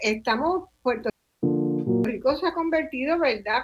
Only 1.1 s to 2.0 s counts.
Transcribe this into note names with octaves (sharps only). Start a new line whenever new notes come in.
D3 F3 A#3
A#2 F#3 A#3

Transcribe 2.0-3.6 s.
Rico se ha convertido, ¿verdad?,